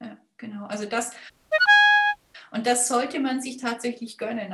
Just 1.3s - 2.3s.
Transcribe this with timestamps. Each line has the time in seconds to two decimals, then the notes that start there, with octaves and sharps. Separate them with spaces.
1.52 D#5
1.59 F#6
1.67 G#5